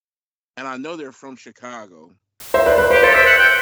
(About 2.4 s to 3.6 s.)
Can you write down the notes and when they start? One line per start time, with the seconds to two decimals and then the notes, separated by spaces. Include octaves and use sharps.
2.54 C5 E5
2.66 B4 D5
2.78 B4
2.90 G4 C5
3.03 A4 C5
3.14 E5
3.26 F#5
3.38 G5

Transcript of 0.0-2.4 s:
and I know they're from Chicago,